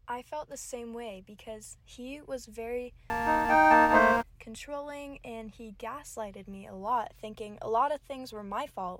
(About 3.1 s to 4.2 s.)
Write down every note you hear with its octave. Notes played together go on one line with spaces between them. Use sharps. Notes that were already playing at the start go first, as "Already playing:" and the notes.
Already playing: A#3 A5
D#4
D#4 G5
A#3 A5
A3 C5